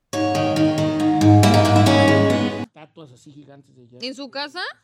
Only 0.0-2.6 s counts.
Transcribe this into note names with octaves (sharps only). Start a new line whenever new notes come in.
G#2 C#5
D#3
D#3
D#3
G#2
G#2
A#3 E4
D#4
G#2 E4
E4
D#3 C#4
G#3
B3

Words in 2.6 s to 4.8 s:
estatuas así gigantes de Gerard. ¿En su casa?